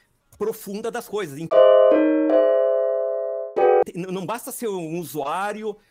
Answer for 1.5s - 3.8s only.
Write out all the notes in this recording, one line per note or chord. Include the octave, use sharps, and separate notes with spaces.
G#4 C5 D#5 E5 D6
D#4 A#4 C#5
G#4 C5 D5 E5
F#4 G#4 A4 B4 D5 G5